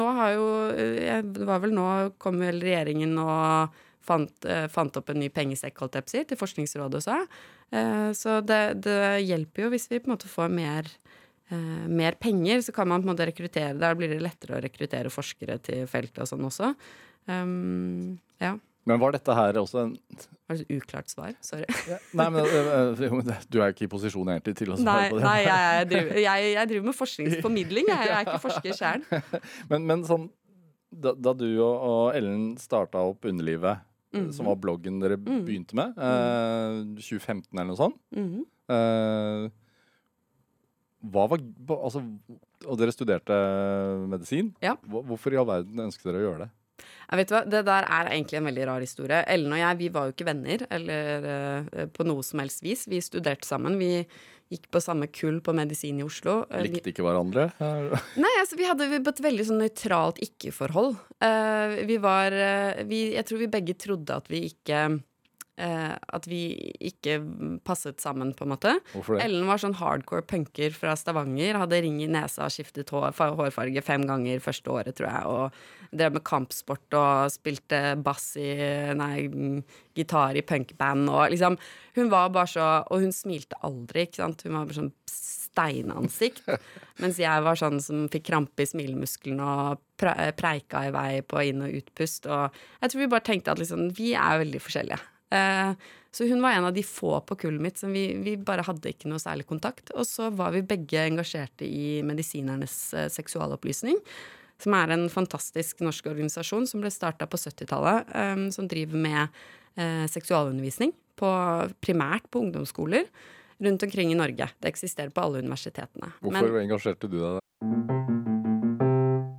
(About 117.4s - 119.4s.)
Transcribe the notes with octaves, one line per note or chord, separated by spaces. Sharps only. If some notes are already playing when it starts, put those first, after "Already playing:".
A2
A#2
C3
A#2
A2
A2
A#2
C3